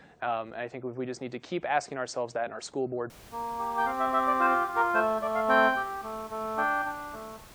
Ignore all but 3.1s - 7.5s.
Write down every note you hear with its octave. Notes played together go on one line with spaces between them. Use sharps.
A#3
G4
G5
C4 F5
E5
G4 E5
D5
F4 C5
F4
A#4
A3 C5
A3 D5
F5
C4 G5
G4
A3
A3
D4 G5
D4
A3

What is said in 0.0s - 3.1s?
Um, I think we just need to keep asking ourselves that in our school board